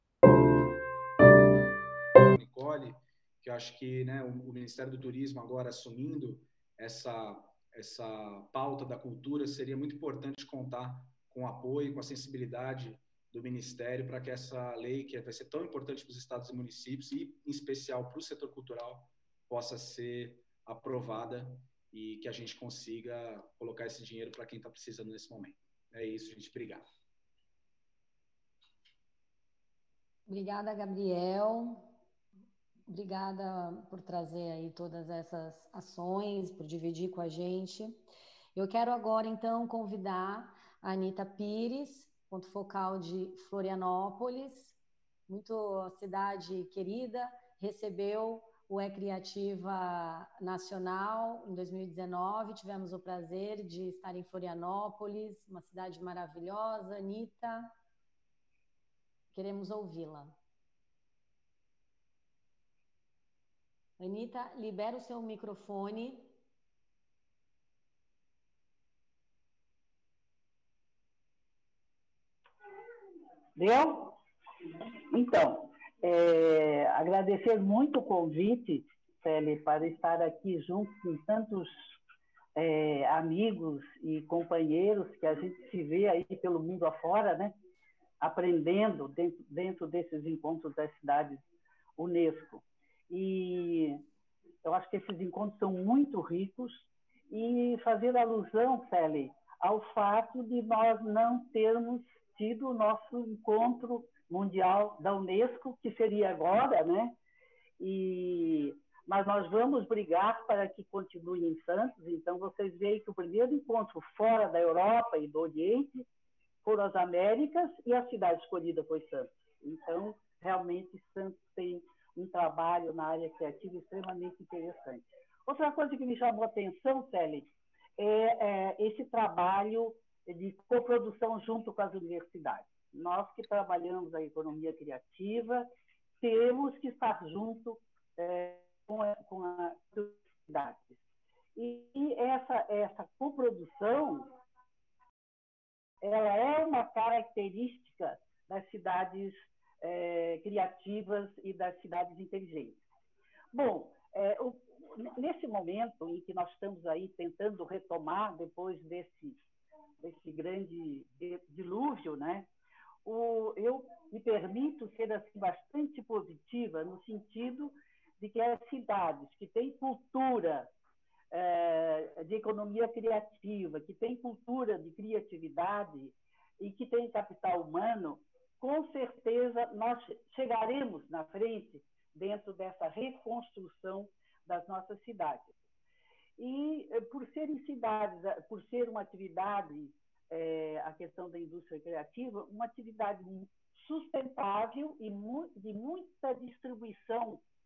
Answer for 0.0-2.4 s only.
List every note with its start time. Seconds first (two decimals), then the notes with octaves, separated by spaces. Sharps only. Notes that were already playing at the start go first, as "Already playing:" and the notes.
0.23 D2 C3 F3 C5
1.19 D2 C3 G3 D5
2.15 C3 G3 C5